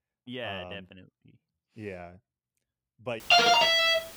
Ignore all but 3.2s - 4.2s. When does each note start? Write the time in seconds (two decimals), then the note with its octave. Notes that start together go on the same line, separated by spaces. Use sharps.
3.32 F5
3.39 A#4
3.46 F5
3.54 A#5
3.61 E5